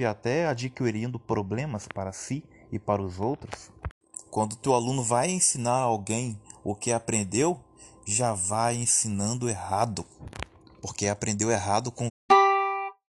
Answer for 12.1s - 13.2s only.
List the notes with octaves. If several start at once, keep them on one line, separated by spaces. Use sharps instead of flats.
G4 B5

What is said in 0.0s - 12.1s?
até adquirindo problemas para si e para os outros. Quando teu aluno vai ensinar alguém o que aprendeu, já vai ensinando errado, porque aprendeu errado com